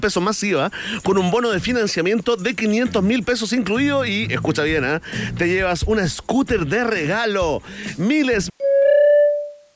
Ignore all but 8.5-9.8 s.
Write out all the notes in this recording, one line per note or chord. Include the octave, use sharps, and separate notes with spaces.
C#5
C#5
D5